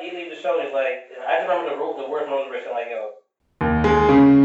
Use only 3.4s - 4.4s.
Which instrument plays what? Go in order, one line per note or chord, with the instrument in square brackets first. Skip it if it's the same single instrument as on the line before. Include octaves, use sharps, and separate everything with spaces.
[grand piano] D#2
G#3
C#3